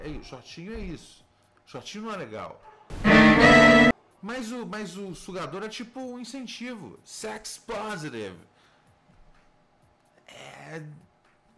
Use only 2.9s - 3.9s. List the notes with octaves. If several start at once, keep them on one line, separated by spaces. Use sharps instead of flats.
D#3 A3 D4
D3 A#3 B3 E5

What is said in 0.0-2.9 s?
é o shortinho é isso. O shortinho não é legal.